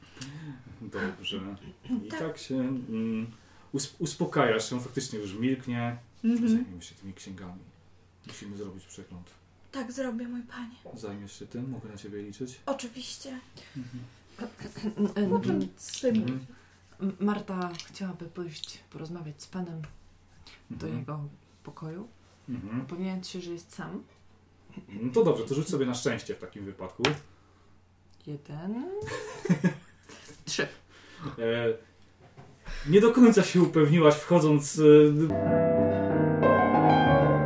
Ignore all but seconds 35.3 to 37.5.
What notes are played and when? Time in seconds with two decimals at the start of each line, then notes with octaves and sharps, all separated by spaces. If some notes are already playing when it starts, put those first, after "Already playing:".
Already playing: G2 E3
35.46 E3
35.78 G2
36.10 D#3
36.42 G2 C5
36.58 F#5
36.74 D#3 G#5
36.86 F#5
36.89 G5
37.06 D2 C#5
37.23 C5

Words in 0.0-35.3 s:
Dobrze. I tak się mm, us, uspokajasz się, faktycznie już milknie. Mhm. Zajmijmy się tymi księgami. Musimy zrobić przegląd. Tak zrobię, mój panie. Zajmiesz się tym? Mogę na ciebie liczyć? Oczywiście. E, Więc Mhm. M- Marta chciałaby pójść porozmawiać z panem do Mhm. jego pokoju, Mhm. upewniając się, że jest sam. No to dobrze, to rzuć sobie na szczęście w takim wypadku. Jeden. Trzy. E, nie do końca się upewniłaś, wchodząc, e,